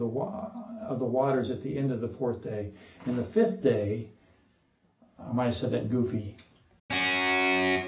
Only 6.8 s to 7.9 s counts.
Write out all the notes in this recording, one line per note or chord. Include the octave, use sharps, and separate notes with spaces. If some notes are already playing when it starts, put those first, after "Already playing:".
C#4 F#4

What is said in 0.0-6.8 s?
of the waters at the end of the fourth day. And the fifth day, I might have said that goofy.